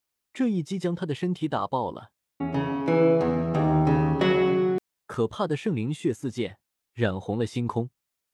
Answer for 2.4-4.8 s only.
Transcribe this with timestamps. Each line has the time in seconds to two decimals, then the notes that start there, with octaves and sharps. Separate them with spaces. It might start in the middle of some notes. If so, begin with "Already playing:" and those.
Already playing: E2 C#4
2.54 C#3
2.88 E3
3.21 E2
3.55 D#2
3.87 C#3
4.21 F#3 F#4